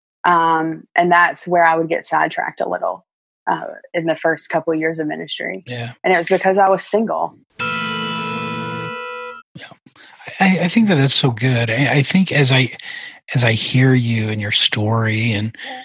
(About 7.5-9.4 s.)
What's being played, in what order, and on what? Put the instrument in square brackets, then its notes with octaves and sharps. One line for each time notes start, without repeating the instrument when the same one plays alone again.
[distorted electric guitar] A#2 E3 [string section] A3 A#3 [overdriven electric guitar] B4 [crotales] E6 F6 E7